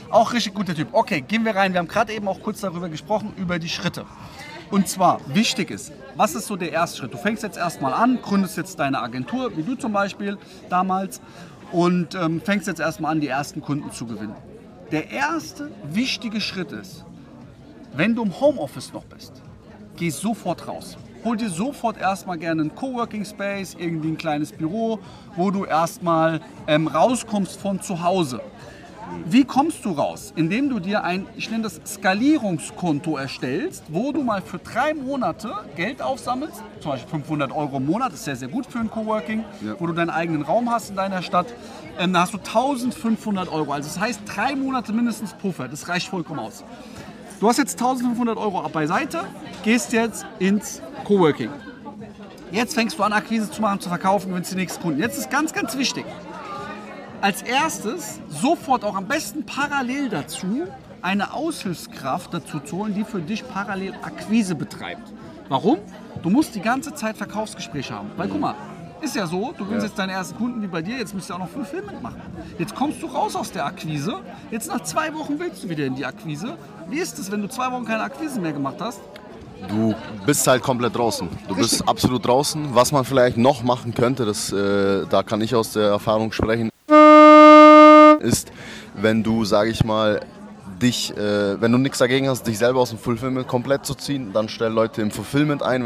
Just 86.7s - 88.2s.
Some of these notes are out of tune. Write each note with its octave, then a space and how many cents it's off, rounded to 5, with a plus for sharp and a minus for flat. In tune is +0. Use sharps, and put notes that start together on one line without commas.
D#4 -40